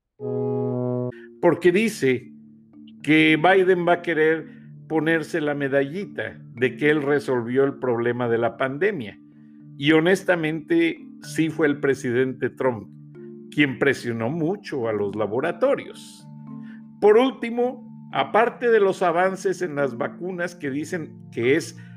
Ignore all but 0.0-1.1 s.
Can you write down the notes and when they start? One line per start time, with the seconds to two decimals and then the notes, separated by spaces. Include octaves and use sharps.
0.21 B2 G#4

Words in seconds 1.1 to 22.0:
porque dice que Biden va a querer ponerse la medallita de que él resolvió el problema de la pandemia. Y honestamente sí fue el presidente Trump quien presionó mucho a los laboratorios. Por último, aparte de los avances en las vacunas que dicen que es